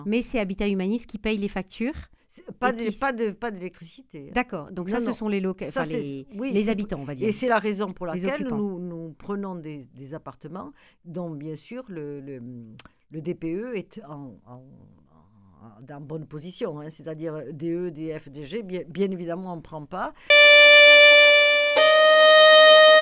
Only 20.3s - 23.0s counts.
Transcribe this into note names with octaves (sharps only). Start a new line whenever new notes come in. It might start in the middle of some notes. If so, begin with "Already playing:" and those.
Already playing: D5
D#5